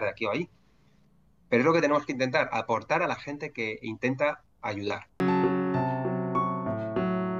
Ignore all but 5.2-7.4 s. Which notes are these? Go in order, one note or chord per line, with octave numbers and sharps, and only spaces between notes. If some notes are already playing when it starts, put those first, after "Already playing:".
Already playing: C#3 F#3
A5
F#3
C3 A5
F#3
F#3 C#6
A2
F#3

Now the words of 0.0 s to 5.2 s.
de aquí o ahí, pero es lo que tenemos que intentar, aportar a la gente que intenta ayudar.